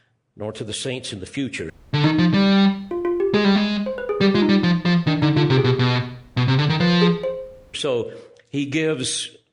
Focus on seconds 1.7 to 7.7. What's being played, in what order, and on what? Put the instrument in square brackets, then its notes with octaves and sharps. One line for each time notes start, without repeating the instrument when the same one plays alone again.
[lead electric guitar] D3
[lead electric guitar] D#3 [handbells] D#4
[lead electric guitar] F3
G3
[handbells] F4
F4
G4
[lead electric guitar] G#3 [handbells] G#4
[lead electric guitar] G3
G#3
[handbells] C5
B4
G#4
[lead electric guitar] G3 [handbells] G4
[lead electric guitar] G#3 [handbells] F4
[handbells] D#4
[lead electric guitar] G3
F3
F3
[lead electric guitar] D#3 [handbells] D4
[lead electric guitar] D3 [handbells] D#4
[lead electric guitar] D3 [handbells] F4
[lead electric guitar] C3 [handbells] G4
[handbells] G#4
[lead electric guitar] B2 [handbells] G4
[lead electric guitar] B2
B2
C3
D3
D#3
[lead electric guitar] F3 [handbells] B4
[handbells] G#4
C5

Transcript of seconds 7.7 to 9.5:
So he gives